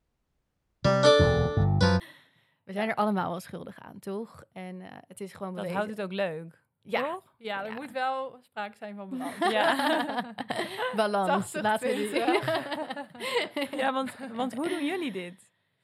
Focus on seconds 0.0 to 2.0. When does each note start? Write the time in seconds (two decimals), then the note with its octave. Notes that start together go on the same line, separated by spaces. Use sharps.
0.85 C3 G3
1.03 D4 A4 D5
1.19 E1 D2 A#2
1.57 G1 G2
1.81 F#2 F3 F#3 B4